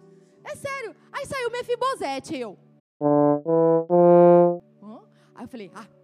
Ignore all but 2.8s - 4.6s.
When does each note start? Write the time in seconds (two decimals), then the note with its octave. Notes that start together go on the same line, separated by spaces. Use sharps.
3.02 D3
3.46 E3
3.91 F3